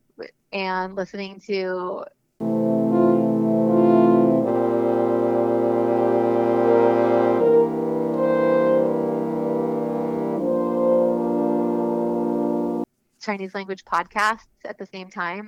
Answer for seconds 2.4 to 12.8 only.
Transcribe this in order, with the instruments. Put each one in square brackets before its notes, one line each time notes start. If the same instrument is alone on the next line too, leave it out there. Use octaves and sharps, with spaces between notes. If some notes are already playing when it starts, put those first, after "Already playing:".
Already playing: [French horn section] C3 E3 A3 C4
F4
F4
A#2 G3 C4
G4
A#4
G2 E3 G3 A#3 A#4
C5
G2 F3 A#3 D4 C5